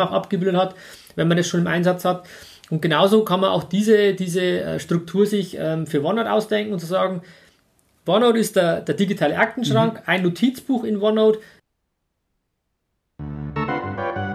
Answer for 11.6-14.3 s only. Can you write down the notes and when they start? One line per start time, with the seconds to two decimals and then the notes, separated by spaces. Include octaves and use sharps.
13.19 D2
13.56 D3 A3 A4 A#5 C#6 E6
13.68 C4 D4 F4 B4 F#5 C6
13.84 G2
13.98 F4 B4 C#5 D5 G5
14.16 G2 F#5